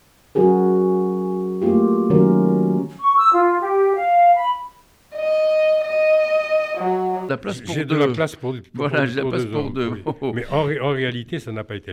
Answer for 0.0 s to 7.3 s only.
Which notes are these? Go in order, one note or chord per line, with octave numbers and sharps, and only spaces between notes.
F#3 C#4 F#4 G#4 A#4
A3 A#3 F4 G4
D#3 F#3 C#4 A#4
C#6
E6
F4
G4
F5
B5
D#5
D#5
F#3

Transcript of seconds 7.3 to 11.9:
la place pour deux. J'ai de la place pour, Voilà, j'ai de la place pour deux. Mais en, en, réalité, ça n'a pas été